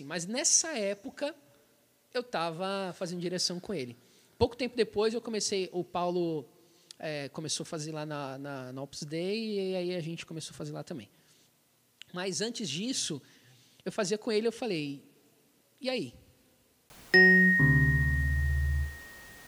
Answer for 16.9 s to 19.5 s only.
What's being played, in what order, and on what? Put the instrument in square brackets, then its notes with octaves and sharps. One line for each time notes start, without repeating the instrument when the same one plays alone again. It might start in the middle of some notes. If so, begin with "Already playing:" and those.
[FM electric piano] F#3 [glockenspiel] A#6
[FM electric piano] D2 C3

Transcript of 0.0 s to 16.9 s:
Mas nessa época eu estava fazendo direção com ele. Pouco tempo depois eu comecei, o Paulo eh, começou a fazer lá na, na, na Opus Dei e aí a gente começou a fazer lá também. Mas antes disso, eu fazia com ele, eu falei, e aí?